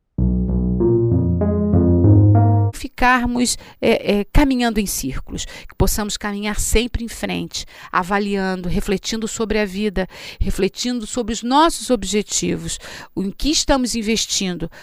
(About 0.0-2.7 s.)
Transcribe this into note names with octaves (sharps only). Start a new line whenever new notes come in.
B1
B1
A#2
F2
G#3
F2
G#2
A#3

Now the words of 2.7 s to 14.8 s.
ficarmos é, é, caminhando em círculos, que possamos caminhar sempre em frente, avaliando, refletindo sobre a vida, refletindo sobre os nossos objetivos, em que estamos investindo